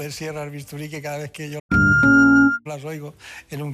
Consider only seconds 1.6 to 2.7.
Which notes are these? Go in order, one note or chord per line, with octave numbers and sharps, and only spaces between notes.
D1 D2 G2 F6
A#1 C#4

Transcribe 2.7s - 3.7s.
las oigo en un